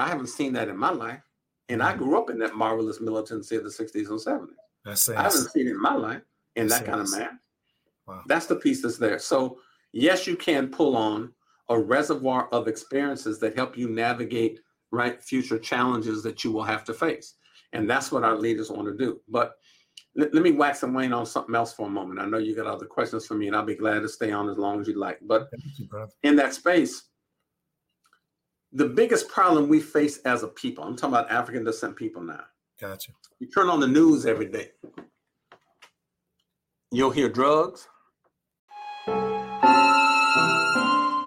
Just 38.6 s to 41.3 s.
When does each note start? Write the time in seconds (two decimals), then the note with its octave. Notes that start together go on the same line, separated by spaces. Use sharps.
38.74 G#5
39.07 C2 A4
39.63 C4 C#4 F#4 A5 E6 F6
40.35 C3 E3 C#6
40.75 C4 D4 C6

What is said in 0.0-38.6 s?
I haven't seen that in my life. And I grew up in that marvelous militancy of the 60s and 70s. That's I haven't seen it in my life in that kind of math. Wow. That's the piece that's there. So, yes, you can pull on a reservoir of experiences that help you navigate right future challenges that you will have to face. And that's what our leaders want to do. But let, let me wax and wane on something else for a moment. I know you got other questions for me, and I'll be glad to stay on as long as you like. But you, in that space, the biggest problem we face as a people, I'm talking about African descent people now. Gotcha. You turn on the news every day, you'll hear drugs,